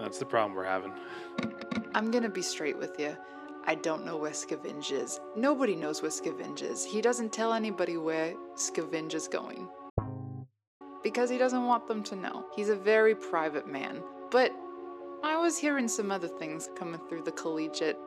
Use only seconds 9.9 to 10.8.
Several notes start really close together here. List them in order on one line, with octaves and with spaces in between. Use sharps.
G#2 C4 C3